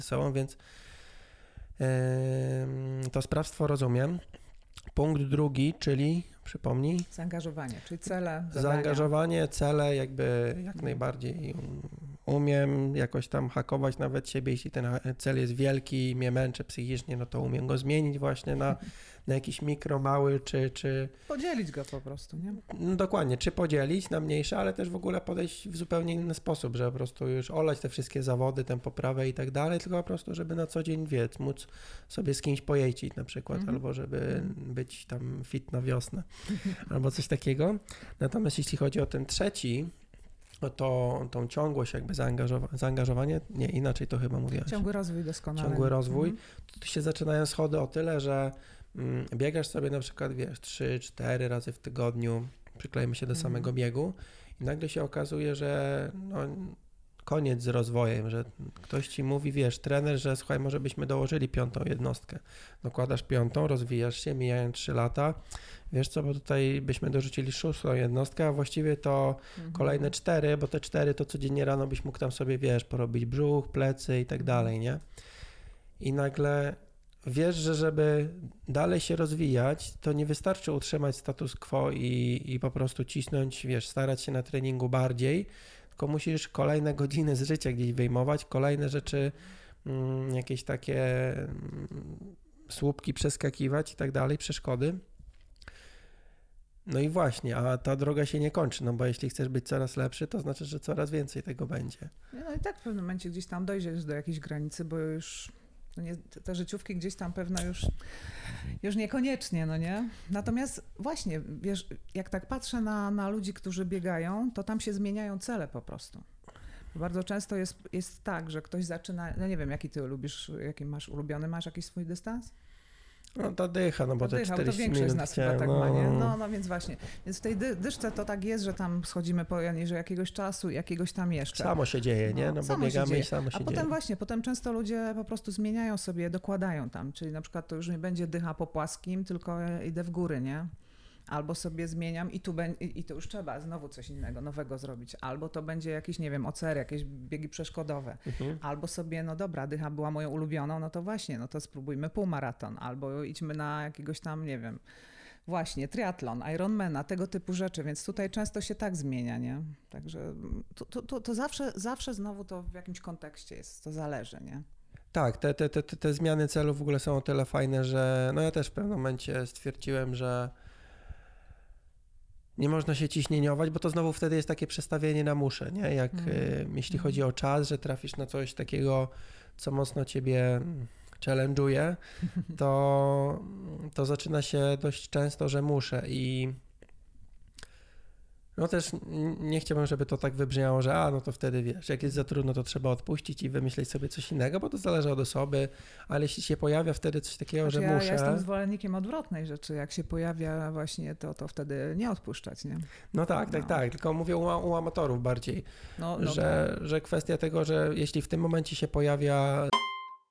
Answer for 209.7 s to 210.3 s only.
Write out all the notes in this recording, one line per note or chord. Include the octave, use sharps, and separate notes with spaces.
C6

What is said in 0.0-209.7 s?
sobą, więc to sprawstwo rozumiem. Punkt drugi, czyli przypomnij. Zaangażowanie, czyli cele. Zadania. Zaangażowanie, cele, jakby jak mhm. najbardziej umiem jakoś tam hakować nawet siebie, jeśli ten cel jest wielki i mnie męczy psychicznie, no to umiem go zmienić właśnie na, na jakiś mikro, mały, czy, czy... Podzielić go po prostu, nie? No dokładnie, czy podzielić na mniejsze, ale też w ogóle podejść w zupełnie inny sposób, że po prostu już olać te wszystkie zawody, tę poprawę i tak dalej, tylko po prostu, żeby na co dzień, wiec, móc sobie z kimś pojeździć na przykład, -hmm. albo żeby być tam fit na wiosnę, albo coś takiego. Natomiast jeśli chodzi o ten trzeci, to tą ciągłość, jakby zaangażowa zaangażowanie, nie inaczej to chyba mówiłaś. Ciągły rozwój doskonale. Ciągły rozwój. Mhm. Tu się zaczynają schody o tyle, że mm, biegasz sobie na przykład, wiesz, 3-4 razy w tygodniu, przyklejmy się do mhm. samego biegu i nagle się okazuje, że no, koniec z rozwojem, że ktoś ci mówi, wiesz, trener, że słuchaj, może byśmy dołożyli piątą jednostkę. Dokładasz piątą, rozwijasz się, mijają trzy lata. Wiesz co, bo tutaj byśmy dorzucili szóstą jednostkę, a właściwie to mhm. kolejne cztery, bo te cztery to codziennie rano byś mógł tam sobie, wiesz, porobić brzuch, plecy i tak dalej, nie? I nagle wiesz, że żeby dalej się rozwijać, to nie wystarczy utrzymać status quo i, i po prostu cisnąć, wiesz, starać się na treningu bardziej, tylko musisz kolejne godziny z życia gdzieś wyjmować, kolejne rzeczy, mm, jakieś takie mm, słupki przeskakiwać i tak dalej, przeszkody. No i właśnie, a ta droga się nie kończy, no bo jeśli chcesz być coraz lepszy, to znaczy, że coraz więcej tego będzie. No i tak w pewnym momencie gdzieś tam dojdziesz do jakiejś granicy, bo już no nie, te życiówki gdzieś tam pewno już, już niekoniecznie, no nie? Natomiast właśnie, wiesz, jak tak patrzę na, na ludzi, którzy biegają, to tam się zmieniają cele po prostu. Bardzo często jest, jest tak, że ktoś zaczyna, no nie wiem, jaki ty lubisz, jaki masz ulubiony, masz jakiś swój dystans? No to dycha, no bo to dycha, 40 to większość z nas chyba tak no. ma, nie? No, no więc właśnie. Więc w tej dy dyszce to tak jest, że tam schodzimy po że jakiegoś czasu, jakiegoś tam jeszcze. Samo się dzieje, nie? No, no bo biegamy i samo się A dzieje. potem właśnie, potem często ludzie po prostu zmieniają sobie, dokładają tam, czyli na przykład to już nie będzie dycha po płaskim, tylko idę w góry, nie? Albo sobie zmieniam i tu i to już trzeba znowu coś innego, nowego zrobić, albo to będzie jakiś, nie wiem, ocer, jakieś biegi przeszkodowe, mhm. albo sobie, no dobra, dycha była moją ulubioną, no to właśnie, no to spróbujmy półmaraton, albo idźmy na jakiegoś tam, nie wiem, właśnie, triatlon, Ironmana, tego typu rzeczy, więc tutaj często się tak zmienia, nie? Także to, to, to zawsze, zawsze znowu to w jakimś kontekście jest, to zależy, nie? Tak, te, te, te, te zmiany celów w ogóle są o tyle fajne, że no ja też w pewnym momencie stwierdziłem, że nie można się ciśnieniować, bo to znowu wtedy jest takie przestawienie na muszę, nie? Jak mm. y, jeśli chodzi o czas, że trafisz na coś takiego, co mocno ciebie challenge'uje, to, to zaczyna się dość często, że muszę i no też nie chciałbym, żeby to tak wybrzmiało, że a, no to wtedy wiesz, jak jest za trudno, to trzeba odpuścić i wymyśleć sobie coś innego, bo to zależy od osoby, ale jeśli się pojawia wtedy coś takiego, znaczy, że ja, muszę... Ja jestem zwolennikiem odwrotnej rzeczy, jak się pojawia właśnie to, to wtedy nie odpuszczać, nie? No tak, tak, no. tak, tylko mówię u, u amatorów bardziej, no, no że, tak. że kwestia tego, że jeśli w tym momencie się pojawia